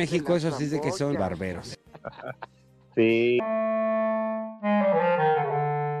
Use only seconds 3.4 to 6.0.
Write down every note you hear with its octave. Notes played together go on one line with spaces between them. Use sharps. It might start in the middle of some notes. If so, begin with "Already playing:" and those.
Already playing: A3
G#3
G3
E3
F3
D#3
D3
C#3
D3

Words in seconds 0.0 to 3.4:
México eso sí es de que son barberos. Sí,